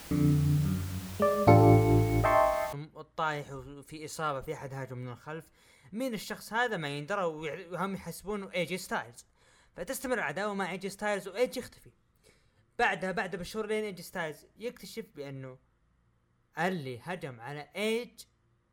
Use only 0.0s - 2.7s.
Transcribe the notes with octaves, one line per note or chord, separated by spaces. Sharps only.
F2 D3
F#2
G#3 D5
A1 D4 F4 G4 A4 C#7
D#5 E5 G5 A5 C6 C#6